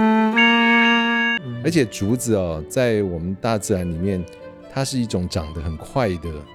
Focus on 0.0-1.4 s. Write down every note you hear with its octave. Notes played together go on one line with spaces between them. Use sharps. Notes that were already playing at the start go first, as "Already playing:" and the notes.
Already playing: A3
A#3 G#6 C#7 F7
G#6 C#7 F7